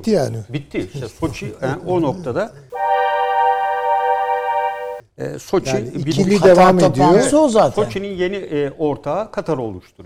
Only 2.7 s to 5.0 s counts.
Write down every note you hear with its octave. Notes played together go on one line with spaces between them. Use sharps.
B4 D5 G5 A#5